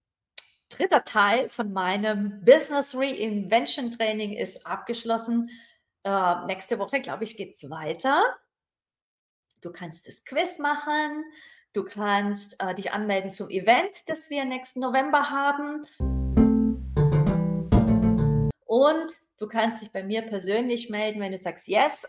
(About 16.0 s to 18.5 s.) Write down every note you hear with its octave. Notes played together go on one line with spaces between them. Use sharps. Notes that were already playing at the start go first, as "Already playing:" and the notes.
Already playing: C2 C3
A3 C4
D3
D3 F3
E3 G3
A#1 A2 G3 A#3
F3 A3
F3 A3
D3